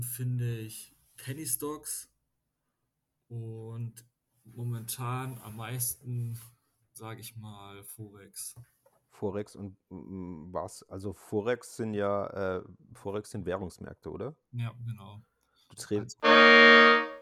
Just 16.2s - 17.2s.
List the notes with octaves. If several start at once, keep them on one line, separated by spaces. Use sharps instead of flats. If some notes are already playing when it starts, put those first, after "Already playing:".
A#3 D#4 C#5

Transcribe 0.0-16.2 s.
finde ich Penny Stocks und momentan am meisten, sage ich mal, Forex. Forex und mm, was? Also Forex sind ja äh, Forex sind Währungsmärkte, oder? Ja, genau. Du, tra also,